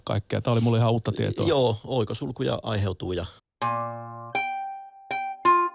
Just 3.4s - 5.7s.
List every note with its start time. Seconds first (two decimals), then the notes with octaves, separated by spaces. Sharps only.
3.62 A#2
4.35 G5
5.11 G5
5.45 F4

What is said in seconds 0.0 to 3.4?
kaikkea. Tämä oli mulle ihan uutta tietoa. Joo, oikosulkuja aiheutuu ja